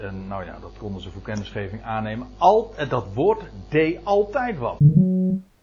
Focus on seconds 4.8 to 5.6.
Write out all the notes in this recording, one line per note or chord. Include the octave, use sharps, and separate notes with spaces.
D3
D#3
F#3